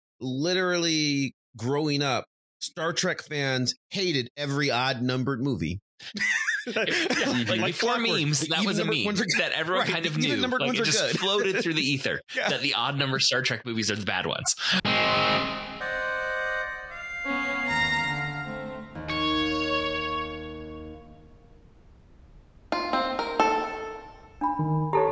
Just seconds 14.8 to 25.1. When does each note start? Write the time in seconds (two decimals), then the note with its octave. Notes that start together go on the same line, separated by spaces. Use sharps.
14.86 G#3 C4
15.80 C5 D5 D#5 F#5
16.91 F5
17.24 B3 C#4
17.66 D#2 A#5 A#6
18.02 D3
18.41 A3 C4
18.95 D#2
19.10 C#5
22.72 F4
22.93 C4
23.19 A#4
23.40 A4
24.41 D4 B5
24.59 D#3
24.93 G4 A4 C#5 A5 A#5